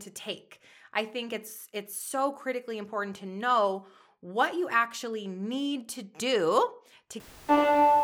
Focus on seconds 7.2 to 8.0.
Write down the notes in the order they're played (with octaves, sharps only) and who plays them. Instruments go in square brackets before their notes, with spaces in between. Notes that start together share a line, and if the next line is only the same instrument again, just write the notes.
[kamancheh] D4